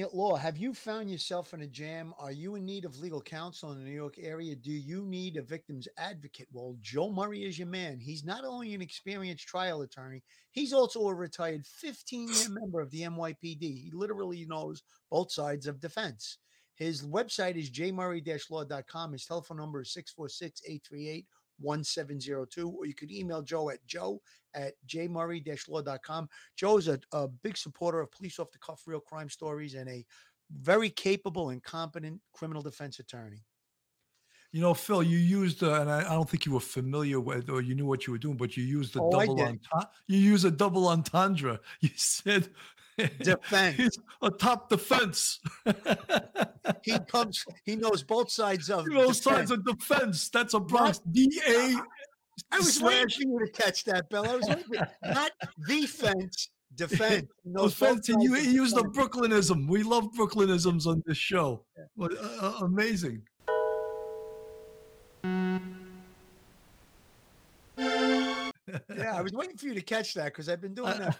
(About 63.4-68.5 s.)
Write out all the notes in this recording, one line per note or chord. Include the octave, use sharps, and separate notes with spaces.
A4 B4 D#5 G#5 B5 F#6
F#3
C4 A4 F5 G6 A6
C#6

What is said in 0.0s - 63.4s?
at law, have you found yourself in a jam? Are you in need of legal counsel in the New York area? Do you need a victim's advocate? Well, Joe Murray is your man. He's not only an experienced trial attorney, he's also a retired 15 year member of the NYPD. He literally knows both sides of defense. His website is jmurray-law.com. His telephone number is 646 838 1702, or you could email Joe at joe at jmurray-law.com. Joe is a, a big supporter of police off the cuff real crime stories and a very capable and competent criminal defense attorney. You know, Phil, you used, uh, and I, I don't think you were familiar with, or you knew what you were doing, but you used the Oh, double entendre. You use a double entendre. You said Defense. a top defense. He comes, he knows both sides of you know, defense. sides of defense. That's a Bronx D A. I was waiting for you to catch that, Bill. I was waiting. Not defense, defense. No knows Defense, and you he used the. Brooklynism. We love Brooklynisms on this show. Well, uh, uh, amazing.